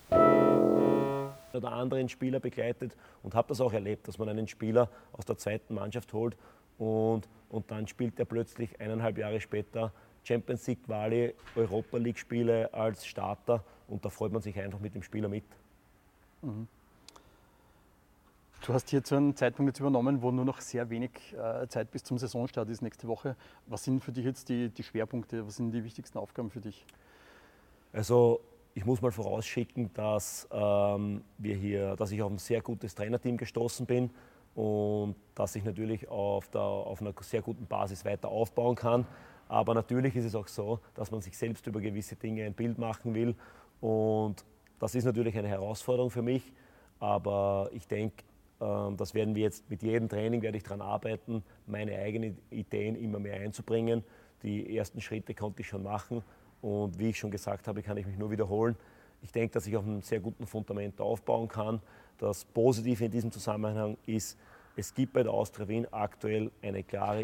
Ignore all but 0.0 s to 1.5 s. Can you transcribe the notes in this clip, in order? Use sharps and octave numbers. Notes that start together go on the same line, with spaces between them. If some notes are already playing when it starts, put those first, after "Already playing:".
F1 C#3 E5
C#3